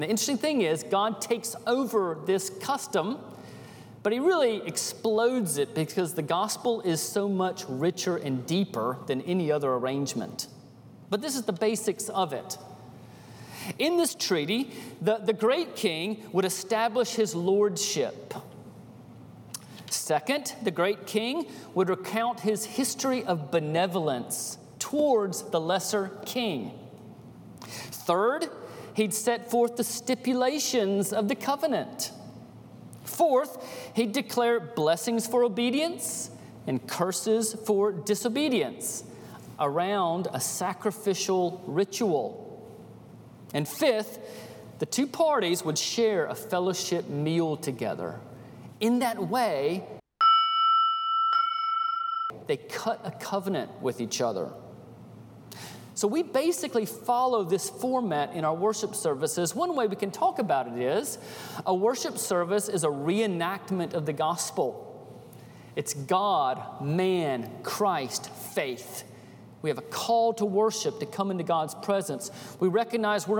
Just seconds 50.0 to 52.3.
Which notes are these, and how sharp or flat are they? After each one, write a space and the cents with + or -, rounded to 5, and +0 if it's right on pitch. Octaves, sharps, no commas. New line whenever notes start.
E6 +15
E6 +45